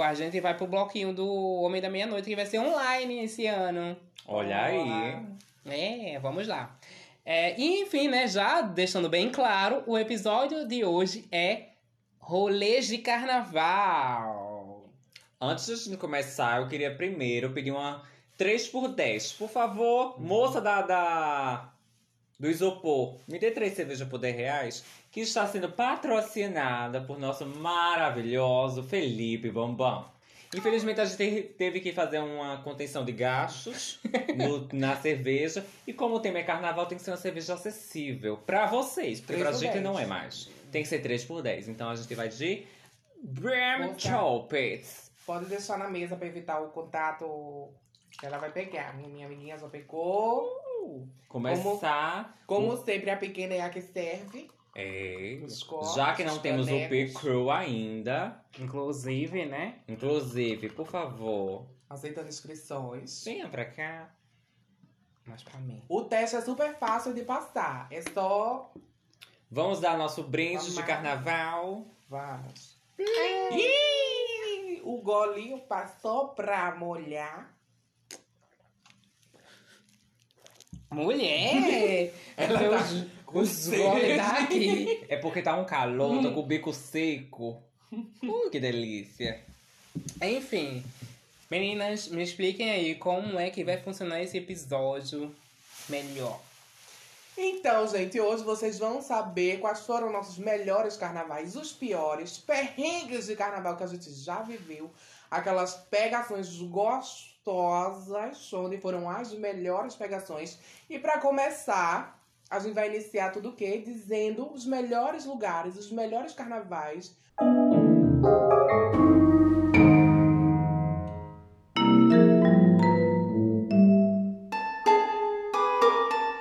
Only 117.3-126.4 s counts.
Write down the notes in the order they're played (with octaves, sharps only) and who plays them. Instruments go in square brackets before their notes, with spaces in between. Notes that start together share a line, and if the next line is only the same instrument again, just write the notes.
[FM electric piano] B3 D4 D#5 E5 G#5
D3 E3 A3 A#3 D4 E4
D#2 C3
G4 G#4 C5 D#5 F5
C#5 E5 G#5 D6 D#6
G#2 A4 C#6 A#6 C7
[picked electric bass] F#1 [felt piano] E3 C4 C#6 [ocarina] D#4
[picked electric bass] F2 D#3 [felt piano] G#2 C#7 D7
[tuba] C2 [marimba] A#3 E4
[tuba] F3 [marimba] G#4 A#4 E5
[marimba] G#2 G3
B4 A#5
[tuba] A2
[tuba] G3 [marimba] E5
[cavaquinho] A5
G#4 A5
G#4 B4 D6
A#4 D6
A5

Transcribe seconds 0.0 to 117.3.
a gente vai pro bloquinho do Homem da Meia-Noite, que vai ser online esse ano. Olha aí. É, vamos lá. É, e enfim, né, já deixando bem claro, o episódio de hoje é Rolês de Carnaval. Antes de a gente começar, eu queria primeiro pedir uma 3 por 10. Por favor, moça da, da do isopor, me dê três cervejas por 10 reais, que está sendo patrocinada por nosso maravilhoso Felipe Bambam. Infelizmente a gente te- teve que fazer uma contenção de gastos no- na cerveja. E como o tema é carnaval, tem que ser uma cerveja acessível pra vocês. Porque pra gente 10. não é mais. Tem que ser 3 por 10. Então a gente vai de Bram Moça. Pode deixar na mesa pra evitar o contato que ela vai pegar. Minha, minha amiguinha já pegou. Começar. Como sempre, a pequena é a que serve. É, copos, já que não os temos o. P-Crew ainda, Inclusive, né? inclusive, por favor, Aceitando inscrições. venha pra cá. Mas pra mim. O teste é super fácil de passar. É só. Vamos dar nosso brinde de carnaval. Vamos. O golinho passou pra molhar. Mulher! Ela Seus- tá os sede. goles tá aqui. É porque tá um calor, tô com o bico seco. Que delícia. Enfim, meninas, me expliquem aí como é que vai funcionar esse episódio melhor. Então, gente, hoje vocês vão saber quais foram nossos melhores carnavais, os piores, perrengues de carnaval que a gente já viveu, aquelas pegações gostosas, onde foram as melhores pegações. E pra começar, a gente vai iniciar tudo o quê? Dizendo os melhores lugares, os melhores carnavais